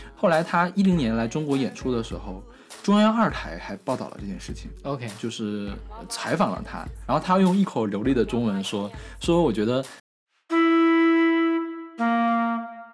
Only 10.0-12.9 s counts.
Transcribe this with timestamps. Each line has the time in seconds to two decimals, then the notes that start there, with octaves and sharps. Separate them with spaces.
10.50 E4
11.98 A#3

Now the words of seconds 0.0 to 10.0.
后来她一零年来中国演出的时候，中央二台还报道了这件事情，OK，就是呃采访了他，然后他用一口流利的中文说说，我觉得